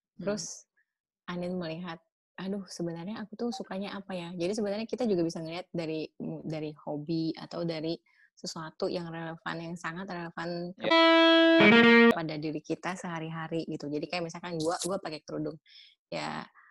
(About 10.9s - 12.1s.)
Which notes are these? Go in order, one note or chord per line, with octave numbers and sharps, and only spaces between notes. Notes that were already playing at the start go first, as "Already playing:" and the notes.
Already playing: E4
G#3
A#3
A#3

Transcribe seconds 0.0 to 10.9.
hmm. terus Anin melihat aduh sebenarnya aku tuh sukanya apa ya jadi sebenarnya kita juga bisa ngeliat dari dari hobi atau dari sesuatu yang relevan yang sangat relevan yeah.